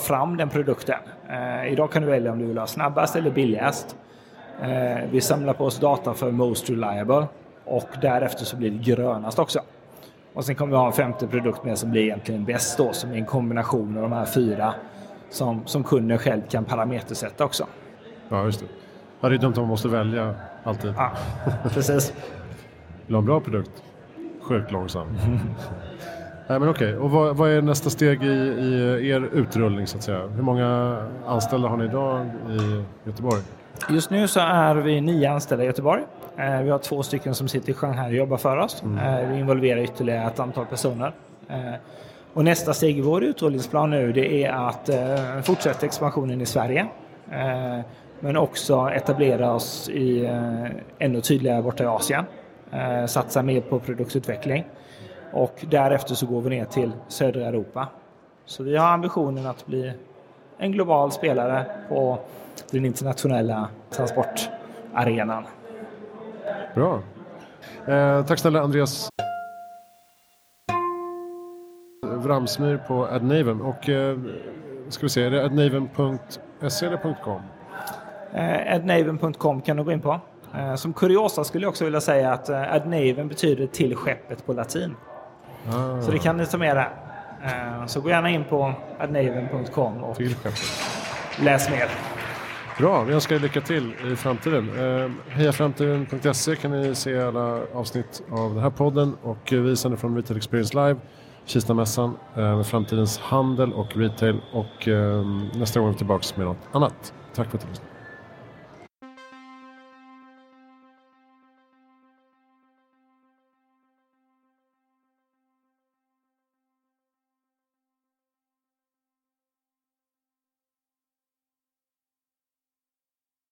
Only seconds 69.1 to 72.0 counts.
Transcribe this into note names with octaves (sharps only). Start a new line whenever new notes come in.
F5
F4